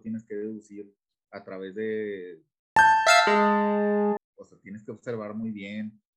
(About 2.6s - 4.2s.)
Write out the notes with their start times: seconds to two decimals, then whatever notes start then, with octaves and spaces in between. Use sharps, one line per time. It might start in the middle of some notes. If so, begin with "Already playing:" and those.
2.76 A5 G6
3.07 E5 F5 E6
3.27 G#3